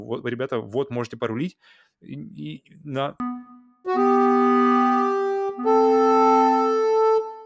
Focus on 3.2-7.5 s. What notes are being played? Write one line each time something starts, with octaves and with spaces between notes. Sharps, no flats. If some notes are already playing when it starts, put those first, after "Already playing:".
Already playing: B3
F#4
B3 G4
B3
C4 A4